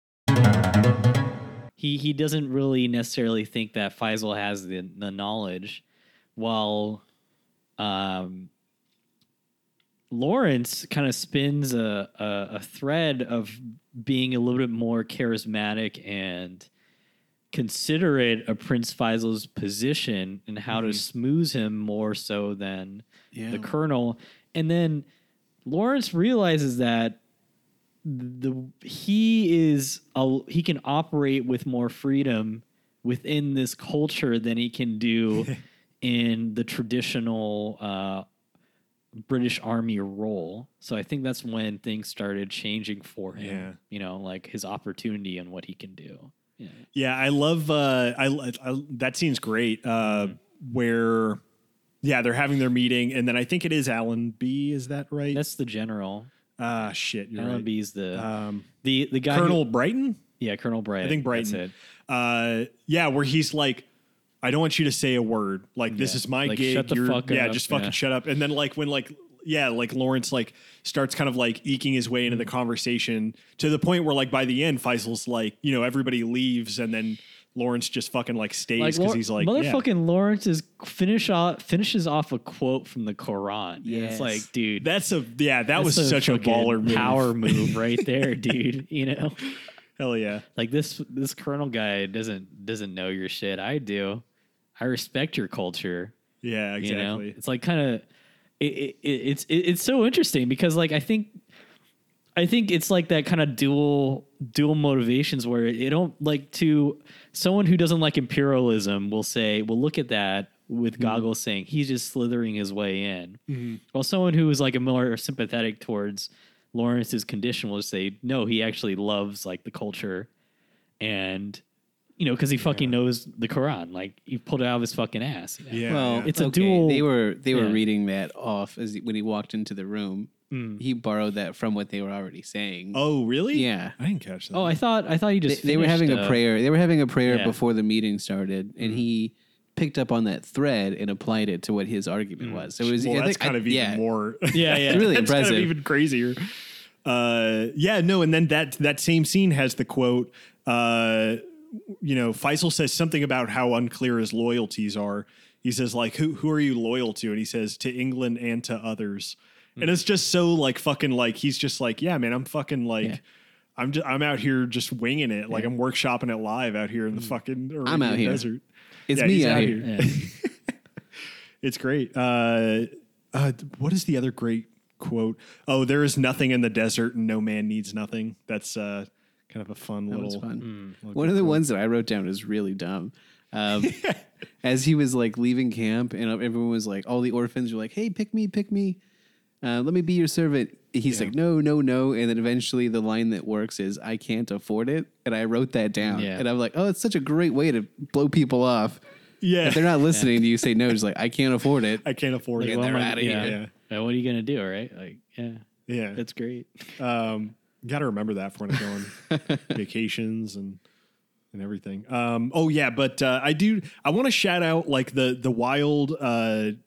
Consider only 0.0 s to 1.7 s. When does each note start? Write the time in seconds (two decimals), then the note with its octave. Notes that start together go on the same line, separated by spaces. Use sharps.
0.28 C#3
0.36 B2
0.44 G#2
0.53 F#2
0.64 F#2
0.74 G#2
0.84 B2
1.04 B2
1.15 C#3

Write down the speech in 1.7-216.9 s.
he he doesn't really necessarily think that Faisal has the the knowledge, while um Lawrence kind of spins a, a, a thread of being a little bit more charismatic and considerate of Prince Faisal's position and how to smooth him more so than Yeah. the colonel. And then Lawrence realizes that the he is a, he can operate with more freedom within this culture than he can do in the traditional uh, British Army role. So I think that's when things started changing for him. Yeah. You know, like his opportunity and what he can do. Yeah. Yeah, I love uh I, I that scene's great. Uh where yeah, they're having their meeting and then I think it is Allenby, is that right? That's the general. ah shit, you're Alan right. B's the Um the the guy. who- Colonel Brighton? yeah, Colonel Brighton. I think Brighton. Uh yeah, where he's like I don't want you to say a word. Like this is my Like, gig. shut the You're- fuck yeah, up. just fucking Yeah. shut up. And then like when like yeah, like Lawrence like starts kind of like eking his way into the conversation to the point where like by the end Faisal's like, you know, everybody leaves and then Lawrence just fucking like stays because Law- he's like yeah. motherfucking Lawrence is finish off finishes off a quote from the Quran. And Yes. It's like, dude, That's a yeah, that that's was such a baller move. power move right there, dude. You know, Hell yeah. like this this Colonel guy doesn't doesn't know your shit. I do. I respect your culture. Yeah, You know, exactly. it's like kind of it, it, it's it, it's so interesting because like I think I think it's like that kind of dual dual motivations where it don't like to someone who doesn't like imperialism will say, well, look at that with mm-hmm. goggles saying he's just slithering his way in. Mm-hmm. Well, someone who is like a more sympathetic towards Lawrence's condition will say, no, he actually loves like the culture and you know, because he fucking knows the Quran. Like he pulled it out of his fucking ass. you know? Yeah. Well, yeah. It's a okay, dual- They were they were yeah. reading that off as he, when he walked into the room. He borrowed that from what they were already saying. Oh, really? Yeah. I didn't catch that. Oh, I thought I thought you just they were having a uh, prayer. They were having a prayer yeah. before the meeting started, and he picked up on that thread and applied it to what his argument was. So it was. well, I that's think- kind I- of even yeah. more. Yeah, yeah. Really that's kind of impressive. even crazier. Uh, yeah, no, and then that that same scene has the quote. Uh, you know, Faisal says something about how unclear his loyalties are. He says like, "Who who are you loyal to?" And he says, "To England and to others." And it's just so like fucking like he's just like, "Yeah, man, I'm fucking like." Yeah. I'm just, I'm out here just winging it, like I'm workshopping it live out here in the fucking Mm. I'm out here. desert. It's Yeah, me out out here. here. Yeah. It's great. Uh, uh, what is the other great quote? Oh, there is nothing in the desert, and no man needs nothing. That's uh, kind of a fun That little. was fun. little One of the quote. ones that I wrote down is really dumb. Um, as he was like leaving camp, and everyone was like, all the orphans were like, "Hey, pick me, pick me, uh, let me be your servant." He's Yeah. like, "No, no, no," and then eventually the line that works is, "I can't afford it," and I wrote that down, Yeah. and I'm like, "Oh, it's such a great way to blow people off." Yeah, If they're not listening to you say no, just like, "I can't afford it." I can't afford Like, it. what they're am I- outta yeah. here. Yeah, What are you gonna do, right? Like, yeah, Yeah, that's great. um, got to remember that for when I go on vacations and and everything. Um, oh yeah, but uh, I do. I want to shout out like the the wild. Uh,